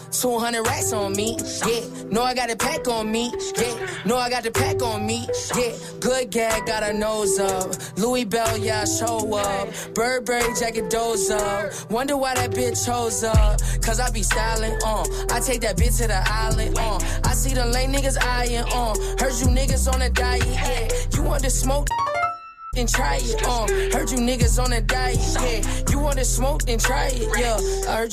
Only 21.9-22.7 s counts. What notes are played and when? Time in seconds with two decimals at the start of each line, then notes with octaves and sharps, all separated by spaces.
21.91 A#5
21.99 C#6
22.07 D5
22.14 F5
22.22 E6